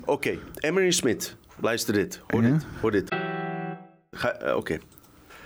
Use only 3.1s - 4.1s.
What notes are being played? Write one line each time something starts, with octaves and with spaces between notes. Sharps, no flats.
E3 F#3 F#4 G4 E5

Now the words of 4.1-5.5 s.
Eh, Oké.